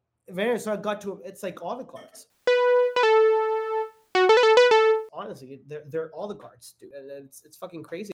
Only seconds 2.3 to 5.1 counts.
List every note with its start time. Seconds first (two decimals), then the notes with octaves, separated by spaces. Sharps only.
2.47 B4
2.96 B4
3.03 A4
4.15 F#4
4.29 A4
4.37 B4
4.43 A4
4.57 B4
4.71 A4